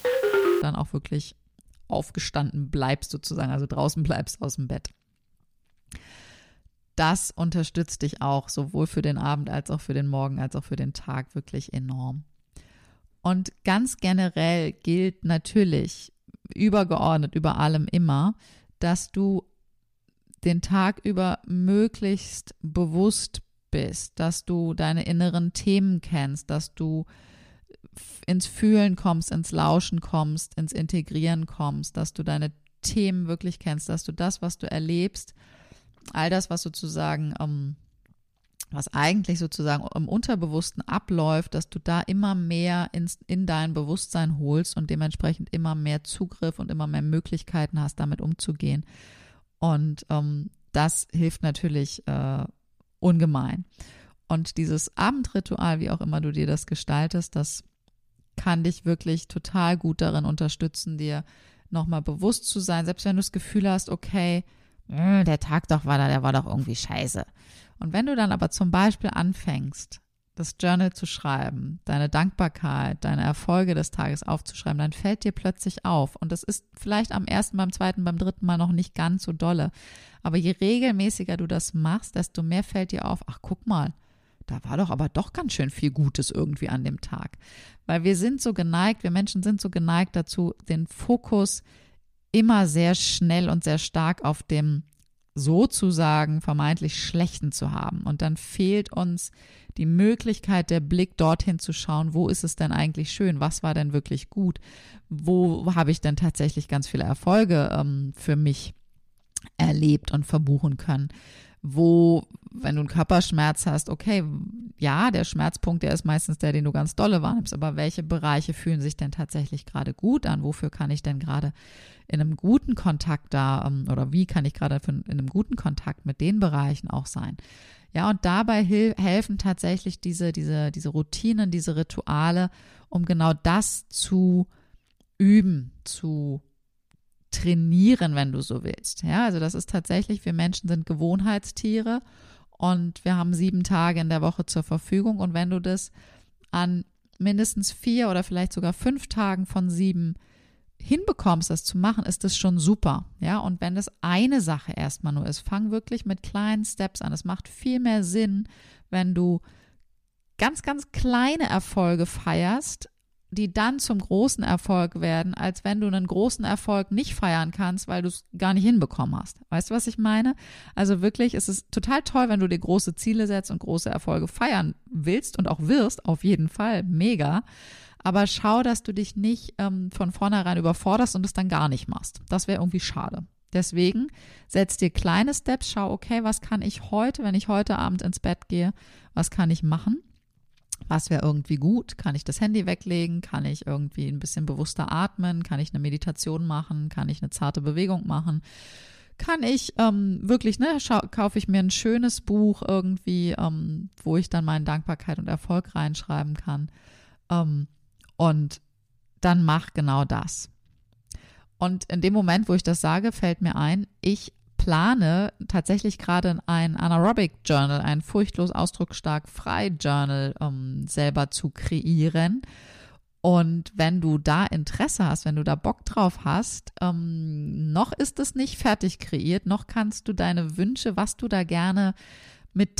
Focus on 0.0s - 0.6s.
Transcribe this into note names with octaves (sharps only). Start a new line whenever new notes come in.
B4
C5
G#4
G4
F4